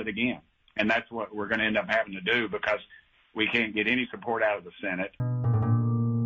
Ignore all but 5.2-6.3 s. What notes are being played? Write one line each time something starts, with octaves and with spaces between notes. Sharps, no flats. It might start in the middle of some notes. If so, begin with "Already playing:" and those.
Already playing: B2
A#2
A2
A#2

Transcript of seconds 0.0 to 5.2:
it again. And that's what we're going to end up having to do because we can't get any support out of the Senate